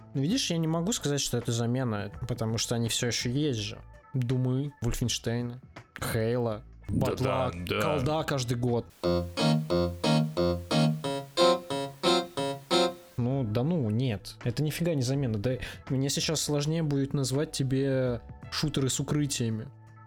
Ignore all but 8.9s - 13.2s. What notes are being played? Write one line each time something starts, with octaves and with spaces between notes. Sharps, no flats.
F2
D#3 A#3 C#4
F2
D#3 A#3 C#4
F2
D#3 A#3 C#4
C#3
F#3 C4 F4 C5
C#3
F#3 C4 F4 C5
C#3
F#3 C4 F4 C5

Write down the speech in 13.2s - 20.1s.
Ну, да ну, нет. Это нифига не замена. Да, мне сейчас сложнее будет назвать тебе шутеры с укрытиями.